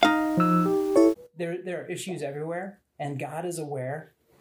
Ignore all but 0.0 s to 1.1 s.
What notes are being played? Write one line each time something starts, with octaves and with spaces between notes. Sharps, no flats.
D#4 F5
F3 E6
G4
E4 A4 C#5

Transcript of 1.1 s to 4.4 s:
there there are issues everywhere, and God is aware.